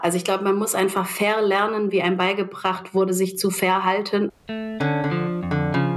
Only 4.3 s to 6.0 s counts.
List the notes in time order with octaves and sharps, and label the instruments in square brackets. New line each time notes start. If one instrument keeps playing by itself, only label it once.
[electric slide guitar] A3
[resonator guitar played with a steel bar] D3 [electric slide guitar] C#4
[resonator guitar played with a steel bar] D3
[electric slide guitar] F3
F2
[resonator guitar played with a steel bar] D3
[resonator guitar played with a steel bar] C#3 [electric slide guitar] F3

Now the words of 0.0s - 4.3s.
Also ich glaube, man muss einfach fair lernen, wie einem beigebracht wurde, sich zu verhalten